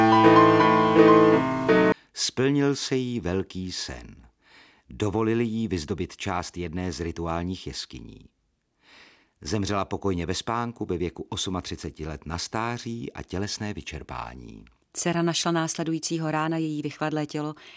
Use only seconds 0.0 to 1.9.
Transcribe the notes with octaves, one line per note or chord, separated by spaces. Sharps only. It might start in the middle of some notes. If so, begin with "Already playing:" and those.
Already playing: A2 G5
B5
E3 A3 D#4
C6
A2 B5
E3 A3 D#4
C6
C3
F#3 A3 D#4